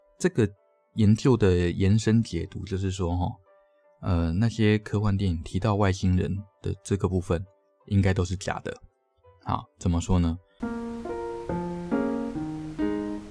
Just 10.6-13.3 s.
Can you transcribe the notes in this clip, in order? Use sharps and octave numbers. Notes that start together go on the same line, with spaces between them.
A#3
F4 A#4
F3
A#3 C#4 G#4
D#3
G#3 D#4